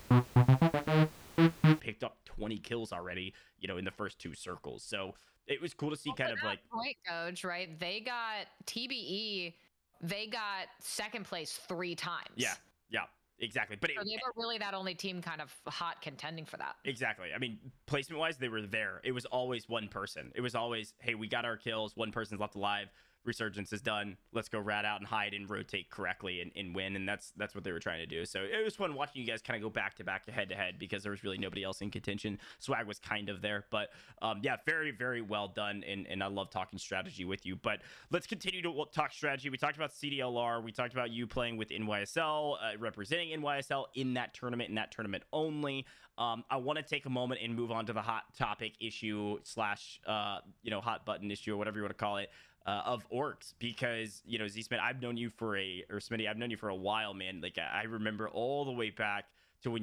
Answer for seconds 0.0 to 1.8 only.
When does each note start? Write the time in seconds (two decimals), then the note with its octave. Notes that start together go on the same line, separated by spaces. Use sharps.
0.11 B2
0.36 B2
0.48 C3
0.62 E3
0.74 D3
0.87 D#3
1.38 E3
1.64 D#3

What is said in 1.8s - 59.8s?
picked up 20 kills already you know in the first two circles. So it was cool to see well, kind of like point coach right? They got tbe they got second place three times. Yeah yeah exactly. But so it, they were really that only team kind of hot contending for that. Exactly. I mean placement wise they were there. It was always one person. It was always hey we got our kills. One person's left alive resurgence is done let's go rat out and hide and rotate correctly and, and win. And that's that's what they were trying to do. So it was fun watching you guys kind of go back to back to head to head because there was really nobody else in contention. Swag was kind of there but um, yeah very very well done. And, and i love talking strategy with you. But let's continue to talk strategy. We talked about cdlr we talked about you playing with nysl uh, representing nysl in that tournament in that tournament only. Um, i want to take a moment and move on to the hot topic issue slash uh, you know hot button issue or whatever you want to call it uh, of orcs because you know Z Smit, I've known you for a or Smitty, I've known you for a while, man. Like I remember all the way back to when